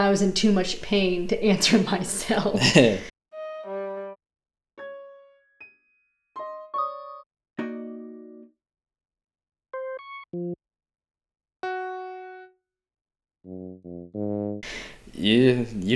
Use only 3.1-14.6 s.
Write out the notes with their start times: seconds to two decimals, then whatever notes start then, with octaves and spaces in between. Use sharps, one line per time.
3.34 D#5
3.67 G3
4.78 C#5 G#6
5.61 D#7
6.36 D#5 C6
6.74 C#5 D5 C#6 D#6
7.59 A#3 D#4 F#4 D5 D#5
9.73 C5
9.99 C#6
10.33 F3
11.63 F#4
13.45 F#2
13.84 F2
14.14 G#2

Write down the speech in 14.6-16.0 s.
you you